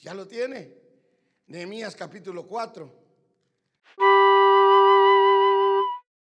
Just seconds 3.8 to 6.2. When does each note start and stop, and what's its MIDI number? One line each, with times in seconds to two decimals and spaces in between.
4.00 5.79 67
4.00 5.91 83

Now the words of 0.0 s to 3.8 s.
¿Ya lo tiene? Nehemías capítulo 4.